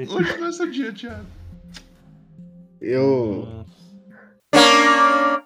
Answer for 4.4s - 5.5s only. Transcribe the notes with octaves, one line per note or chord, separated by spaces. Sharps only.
A#3 C#4 D4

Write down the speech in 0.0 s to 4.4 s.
Hoje não é seu dia, Thiago. Eu.